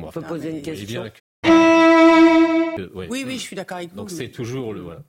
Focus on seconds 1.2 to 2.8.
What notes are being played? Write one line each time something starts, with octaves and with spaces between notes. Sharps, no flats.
E4